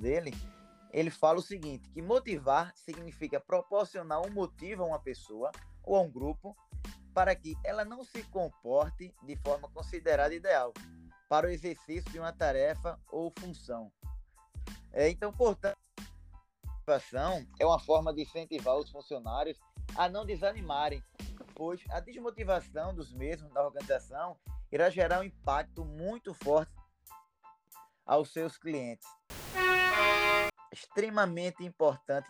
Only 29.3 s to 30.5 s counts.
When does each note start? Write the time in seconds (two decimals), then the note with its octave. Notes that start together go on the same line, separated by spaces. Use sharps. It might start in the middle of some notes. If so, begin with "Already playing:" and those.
29.54 F#4
29.91 G#3 F4 D#5 D6